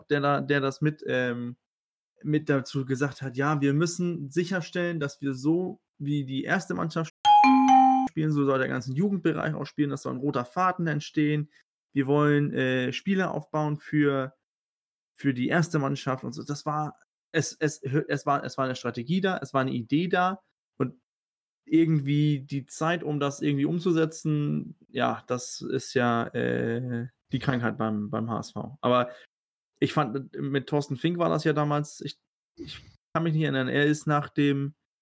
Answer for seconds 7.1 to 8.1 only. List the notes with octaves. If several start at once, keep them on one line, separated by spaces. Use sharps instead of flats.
G#5
C4
G5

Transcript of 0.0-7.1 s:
der da, der das mit, ähm, mit dazu gesagt hat, ja, wir müssen sicherstellen, dass wir so wie die erste Mannschaft